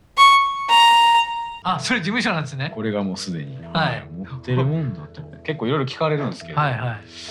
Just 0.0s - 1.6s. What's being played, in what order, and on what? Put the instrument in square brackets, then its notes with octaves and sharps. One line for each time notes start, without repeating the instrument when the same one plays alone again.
[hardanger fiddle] C#6
A#5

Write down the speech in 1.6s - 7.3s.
あそれ事務所なんですね。これがもうすでに、はい。持ってるもんだと。結構いろいろ聞かれるんですけど、はいはい。